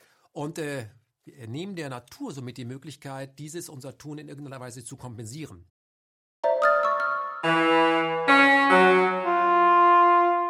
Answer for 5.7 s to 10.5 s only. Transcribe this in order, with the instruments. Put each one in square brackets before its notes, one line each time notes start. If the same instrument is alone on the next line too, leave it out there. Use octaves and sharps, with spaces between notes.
[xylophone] C5 D5 E5 A#5
D#6 F6 A6
C#6 E6
F6
[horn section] E3
C#4
F#3
[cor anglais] F4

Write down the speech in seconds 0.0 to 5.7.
Und äh, wir nehmen der Natur somit die Möglichkeit, dieses unser Tun in irgendeiner Weise zu kompensieren.